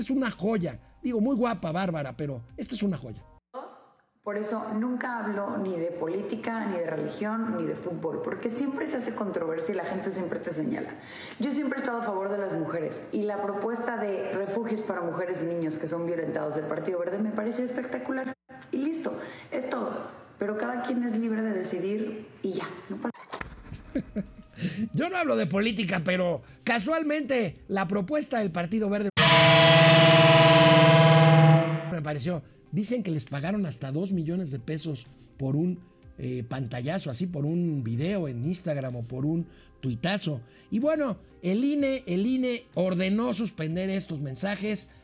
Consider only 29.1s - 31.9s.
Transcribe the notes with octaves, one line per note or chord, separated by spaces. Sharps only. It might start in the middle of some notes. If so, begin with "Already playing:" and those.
D#3 E4